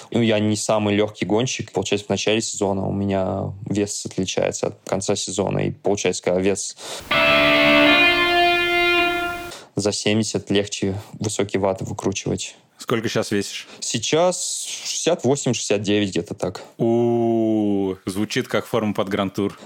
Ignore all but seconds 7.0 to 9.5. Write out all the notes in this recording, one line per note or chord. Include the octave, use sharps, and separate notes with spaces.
D4 E5
F4